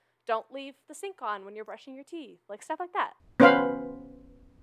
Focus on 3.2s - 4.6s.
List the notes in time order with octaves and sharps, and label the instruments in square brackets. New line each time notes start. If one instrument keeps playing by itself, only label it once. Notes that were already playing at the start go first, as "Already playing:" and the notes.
[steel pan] B3 C#4 B4 C5 F5 B5